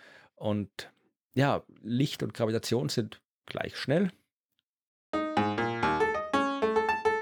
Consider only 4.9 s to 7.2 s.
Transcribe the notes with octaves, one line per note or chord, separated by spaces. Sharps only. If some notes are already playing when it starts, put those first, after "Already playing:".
D#4
G#2
A#2
D#2
A4
D#5
C#4
A3
A4
A5
A4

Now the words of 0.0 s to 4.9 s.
Und ja, Licht und Gravitation sind gleich schnell.